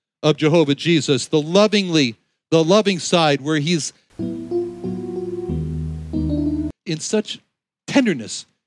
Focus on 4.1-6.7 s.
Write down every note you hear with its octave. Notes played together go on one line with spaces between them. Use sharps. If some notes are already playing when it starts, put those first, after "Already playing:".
A2 F#3 B3 E4
F4
A2 F#3 B3 F#4
F#4
D#2 D#3 G#3 B3
D#2 D#3 G#3 B3 D#4
D4
E4
D#4